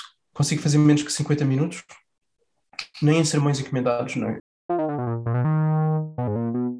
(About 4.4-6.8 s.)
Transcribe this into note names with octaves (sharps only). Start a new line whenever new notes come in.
F3
D#3
D3
B2
A#2
A#2
B2
D#3
B2
G#2
A#2
B2